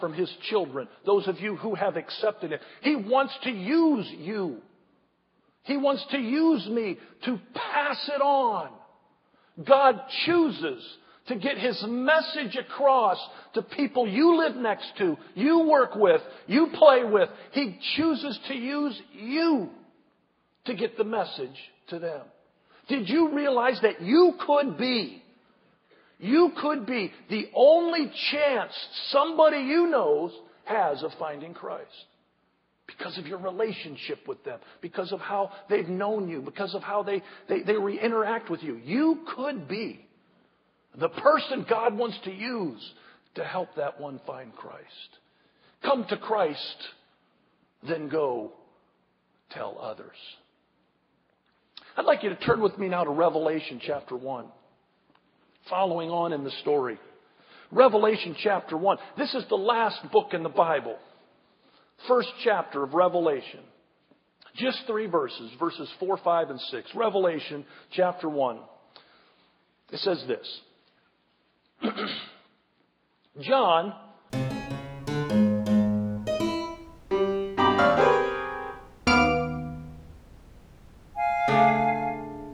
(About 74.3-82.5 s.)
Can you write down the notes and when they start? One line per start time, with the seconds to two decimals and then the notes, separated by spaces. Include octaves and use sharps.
74.33 C3
74.50 C#4
74.70 C#3
75.07 D3
75.30 G#2
75.66 G#2
76.27 D#5
76.40 E4
77.11 G3
77.57 G2 B2 G4 A#5 B5 D6
77.78 D#2 D5 F5 C#6 E6 F6
77.97 C4 G4 G#4 A#4 B4 C#5
79.07 D#2 B3 F5 D6 F6 D7
81.15 F5 G#5
81.48 C#3 A3 D4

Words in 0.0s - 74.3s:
from His children, those of you who have accepted it. He wants to use you. He wants to use me to pass it on. God chooses to get His message across to people you live next to, you work with, you play with. He chooses to use you to get the message to them. Did you realize that you could be you could be the only chance somebody you know has of finding Christ. Because of your relationship with them, because of how they've known you, because of how they, they, they re interact with you. You could be the person God wants to use to help that one find Christ. Come to Christ, then go tell others. I'd like you to turn with me now to Revelation chapter 1 following on in the story. Revelation chapter 1. This is the last book in the Bible. First chapter of Revelation. Just three verses, verses 4, 5, and 6. Revelation chapter 1. It says this John,